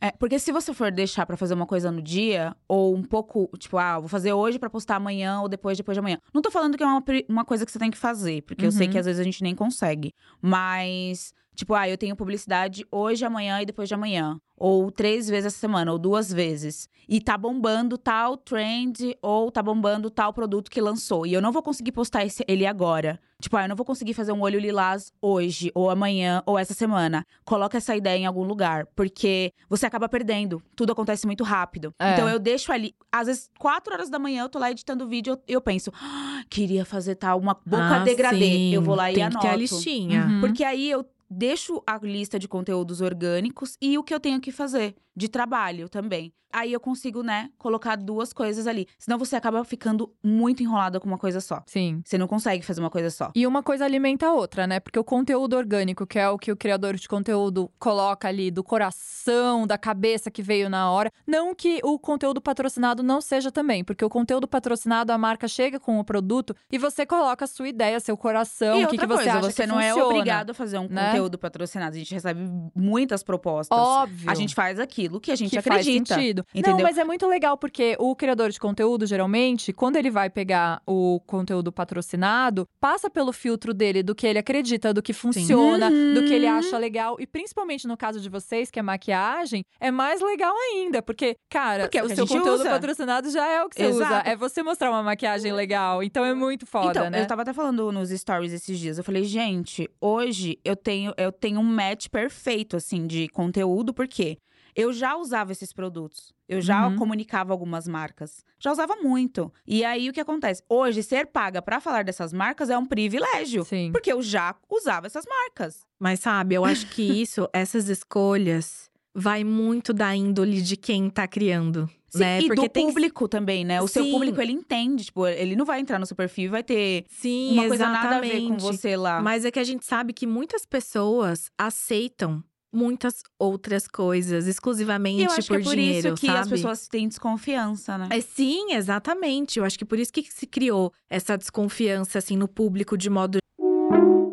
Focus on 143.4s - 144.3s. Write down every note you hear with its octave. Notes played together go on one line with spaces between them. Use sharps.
D#4 F#4
G#3 E4 F4